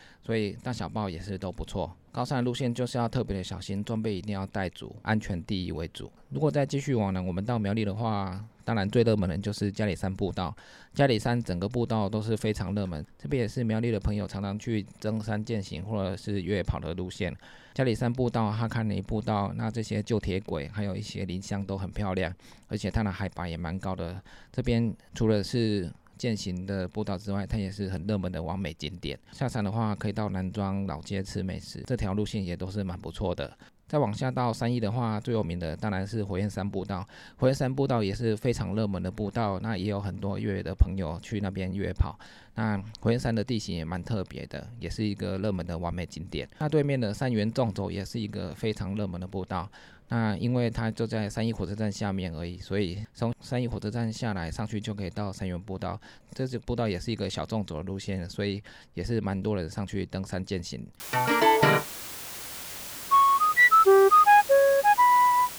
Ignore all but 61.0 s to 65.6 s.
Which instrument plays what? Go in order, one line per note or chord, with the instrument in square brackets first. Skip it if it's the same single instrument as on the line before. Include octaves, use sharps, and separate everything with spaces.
[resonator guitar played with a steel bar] B2
A#3 D4 A#4
E4 A4
B2 D3 E3 G3 G#3 A#3
[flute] C#6
D#6
B6
E6
G4
D#6
G#5
C#5
G#5
B5